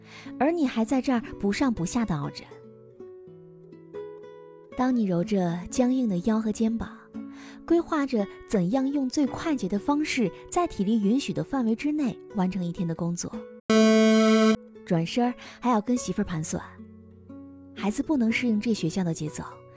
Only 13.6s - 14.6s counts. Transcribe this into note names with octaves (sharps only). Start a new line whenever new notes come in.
A3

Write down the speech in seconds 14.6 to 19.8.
转身还要跟媳妇儿盘算，孩子不能适应这学校的节奏，